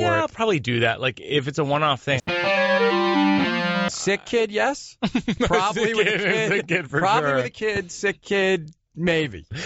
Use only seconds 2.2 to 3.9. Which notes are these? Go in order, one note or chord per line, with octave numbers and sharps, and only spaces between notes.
F3
G3 D5
C#5
C#5
A#4
F4
D4
F3 C#4
A3
A#3
G3
G3